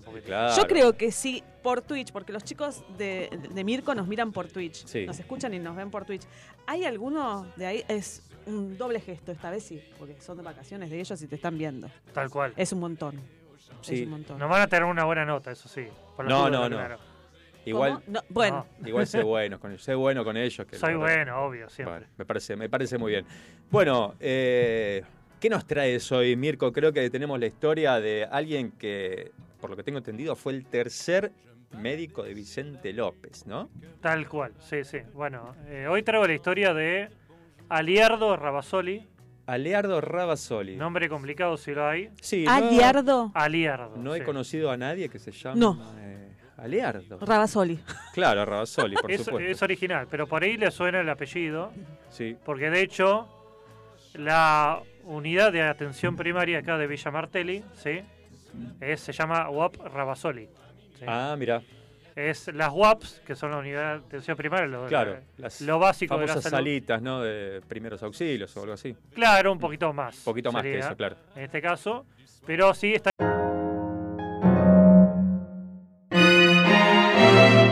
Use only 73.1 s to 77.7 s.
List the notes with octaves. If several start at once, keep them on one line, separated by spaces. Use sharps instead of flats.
F2 G#2 G#4 F5 A#5 F#6
G#5
F2 B2 F3 F#3 A3
A3 D#5
F3 D#6 F#6
G#3 F4 A#5
A#2 G3 C4 E5